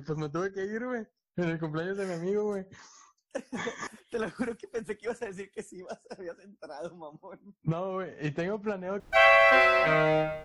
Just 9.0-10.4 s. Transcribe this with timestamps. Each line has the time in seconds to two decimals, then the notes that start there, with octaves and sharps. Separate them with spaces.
9.13 C#5 E5 F5 G5
9.51 F#3 C4
9.84 D#3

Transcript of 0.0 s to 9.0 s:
pues me tuve que ir, güey. En el cumpleaños de mi amigo, güey. Te lo juro que pensé que ibas a decir que sí ibas, habías entrado, mamón. No, güey. Y tengo planeado